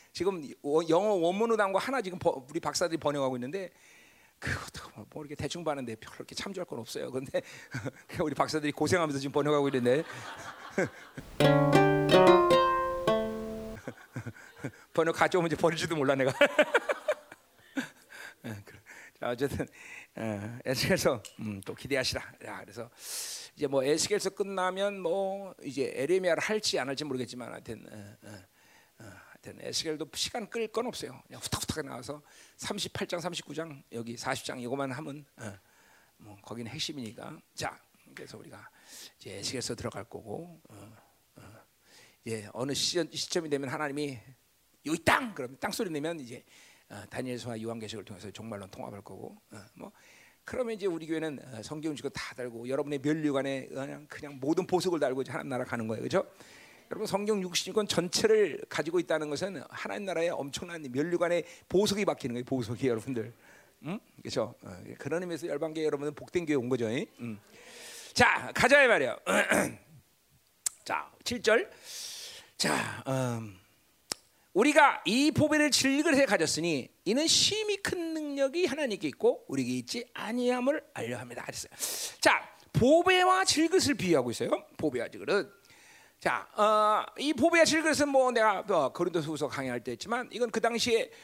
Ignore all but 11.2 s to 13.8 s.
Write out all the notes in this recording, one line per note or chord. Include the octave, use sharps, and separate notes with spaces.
D3 C#4
D4 G4
F#3 D#5 A5
F4
C5 A#5
A3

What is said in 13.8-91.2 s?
번역 가져오면 이제 버릴지도 몰라 내가. 예, 그래. 자, 어쨌든 어, 에스겔서 음, 또 기대하시라. 야, 그래서 이제 뭐 에스겔서 끝나면 뭐 이제 에레미야를 할지 안 할지 모르겠지만 하여튼 어, 어, 어, 하여튼 에스겔도 시간 끌 건 없어요. 그냥 후딱후딱 나와서 38장, 39장 여기 40장 이거만 하면 어, 뭐 거기는 핵심이니까. 자, 그래서 우리가 이제 에스겔서 들어갈 거고 예, 어느 시점, 시점이 되면 하나님이 여기 땅 그러면 땅 소리 내면 이제 어, 다니엘서와 요한계시록을 통해서 종말론 통합할 거고 어, 뭐 그러면 이제 우리 교회는 어, 성경 지고 다 달고 여러분의 면류관에 그냥 그냥 모든 보석을 달고 하나님 나라 가는 거예요, 그렇죠? 여러분 성경 66권 전체를 가지고 있다는 것은 하나님 나라의 엄청난 면류관에 보석이 박히는 거예요, 보석이 여러분들. 음? 그렇죠? 어, 그런 의미에서 열방계 여러분은 복된 교회 온 거죠. 이? 음. 자, 가자 이 말이에요. 자, 7절. 자, 음, 우리가 이 보배를 질그릇에 가졌으니 이는 심히 큰 능력이 하나님께 있고 우리에게 있지 아니함을 알려 합니다. 그랬어요. 자, 보배와 질그릇을 비유하고 있어요. 보배와 질그릇. 자, 어, 이 보배와 질그릇은 뭐 내가 어, 고린도후서 강의할 때 했지만 이건 그 당시에